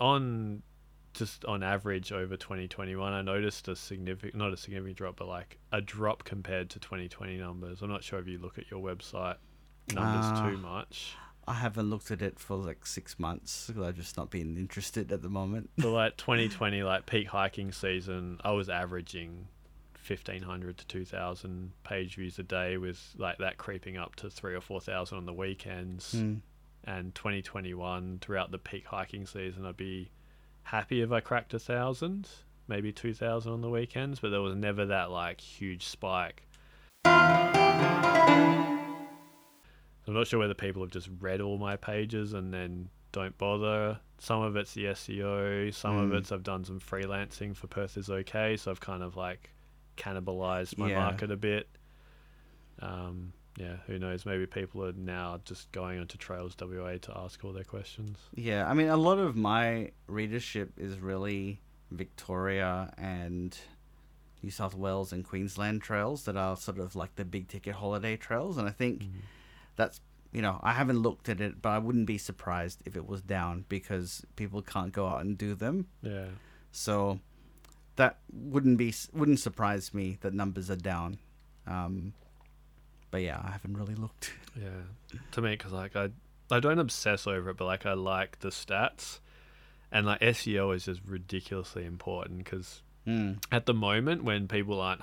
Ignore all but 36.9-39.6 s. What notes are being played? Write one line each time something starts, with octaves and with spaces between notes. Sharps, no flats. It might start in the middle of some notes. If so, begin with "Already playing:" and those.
E2 F4
D3
F3
E2 G4
D3 F3
G2 F4
E4
E3 D4